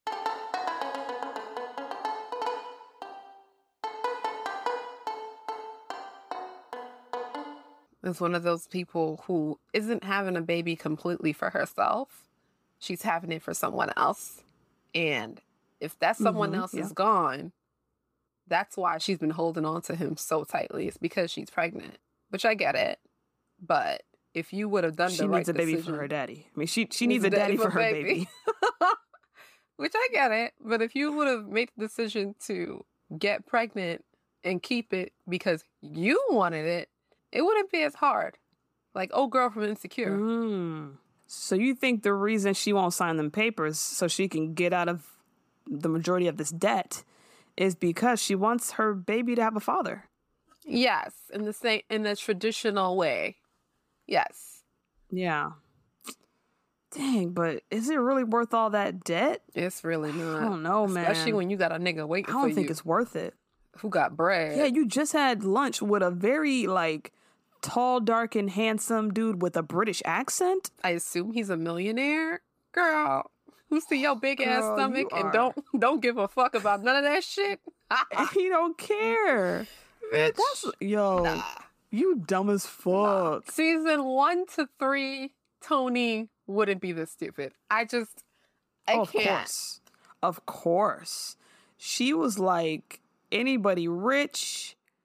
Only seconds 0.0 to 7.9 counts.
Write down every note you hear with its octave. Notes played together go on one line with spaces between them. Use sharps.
A4
G4
A4
F#4
E4
C#4
C#4
B3
C#4
A3
B3
C#4
G4
A4
B4
A4
B4
G4
A4
B4
A4
G4
B4
A4
A4
G4
F#4
B3
B3
D4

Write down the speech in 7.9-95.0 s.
is one of those people who isn't having a baby completely for herself. She's having it for someone else. And if that someone mm-hmm, else yeah. is gone, that's why she's been holding on to him so tightly. It's because she's pregnant. Which I get it. But if you would have done She the right needs a baby decision, for her daddy. I mean, she she needs, a daddy, for her baby. Which I get it. But if you would have made the decision to get pregnant and keep it because you wanted it, it wouldn't be as hard. Like old girl from Insecure. Mm. So you think the reason she won't sign them papers so she can get out of the majority of this debt is because she wants her baby to have a father. Yes, in the same in the traditional way. Yes. Yeah. Dang, but is it really worth all that debt? It's really not. I don't know, man. Especially when you got a nigga waiting I don't think you it's worth it. Who got bread. Yeah, you just had lunch with a very like tall, dark, and handsome dude with a British accent. I assume he's a millionaire. Girl, who see your big ass stomach and don't don't give a fuck about none of that shit? he don't care. Bitch. That's yo, you dumb as fuck. Season one to three, Tony wouldn't be this stupid. I just I of can't. course, of course, she was like anybody rich,